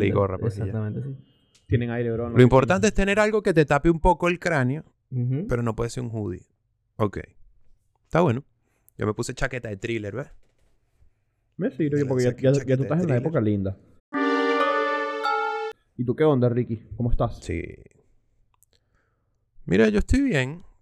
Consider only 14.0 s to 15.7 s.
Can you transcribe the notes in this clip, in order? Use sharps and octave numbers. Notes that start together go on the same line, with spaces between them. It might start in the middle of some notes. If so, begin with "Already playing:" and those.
C#4 D4 G4 A#4 D5
A4 C#5 D6 D#6
G#5 E6 F6